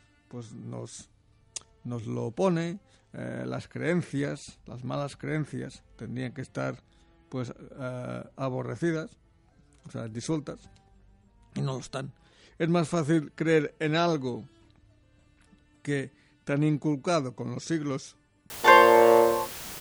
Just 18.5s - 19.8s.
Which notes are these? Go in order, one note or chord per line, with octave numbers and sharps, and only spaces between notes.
A#2 C5 C#5 A5